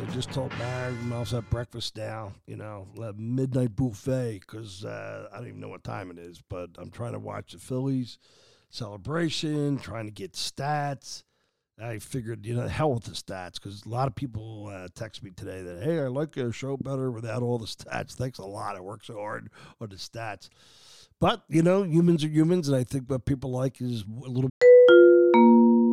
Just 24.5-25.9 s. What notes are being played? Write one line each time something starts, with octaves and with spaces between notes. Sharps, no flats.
B4
F4
A#3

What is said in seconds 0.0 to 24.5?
I just told Mary we must have breakfast now. You know, midnight buffet because uh, I don't even know what time it is. But I'm trying to watch the Phillies celebration, trying to get stats. I figured, you know, hell with the stats because a lot of people uh, text me today that, hey, I like your show better without all the stats. Thanks a lot. I work so hard on the stats. But, you know, humans are humans, and I think what people like is a little